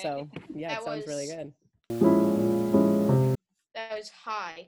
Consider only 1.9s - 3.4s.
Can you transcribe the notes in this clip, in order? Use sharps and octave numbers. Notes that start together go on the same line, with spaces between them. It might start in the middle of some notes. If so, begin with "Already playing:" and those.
Already playing: A#2
F3 G#3 C#4 E4
A#2
F3 G#3 C#4 E4
C3